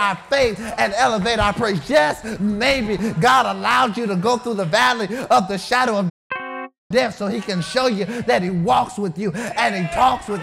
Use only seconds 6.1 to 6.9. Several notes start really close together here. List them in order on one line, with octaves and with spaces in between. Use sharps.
C5 F#4 C4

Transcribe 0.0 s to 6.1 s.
our faith and elevate our praise. Just maybe God allowed you to go through the valley valley of the shadow of